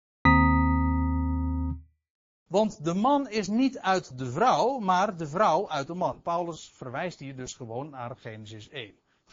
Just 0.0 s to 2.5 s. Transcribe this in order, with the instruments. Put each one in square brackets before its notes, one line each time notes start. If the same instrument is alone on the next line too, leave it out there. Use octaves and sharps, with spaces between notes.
[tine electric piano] D#2 C4 A#5 D#6 B6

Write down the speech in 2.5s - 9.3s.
Want de man is niet uit de vrouw, maar de vrouw uit de man. Paulus verwijst hier dus gewoon naar Genesis 1. Het